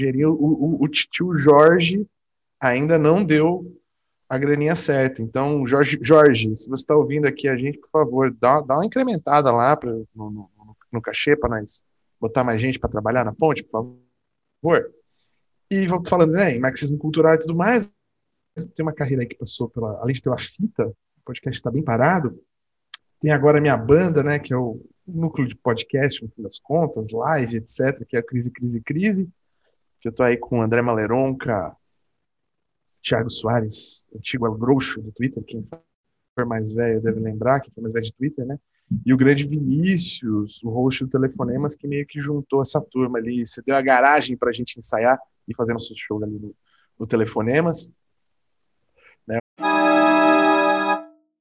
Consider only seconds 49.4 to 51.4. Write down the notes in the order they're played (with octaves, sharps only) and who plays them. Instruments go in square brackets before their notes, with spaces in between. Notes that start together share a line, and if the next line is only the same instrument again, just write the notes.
[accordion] G3 G#5 D#6 [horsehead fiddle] D#4 E5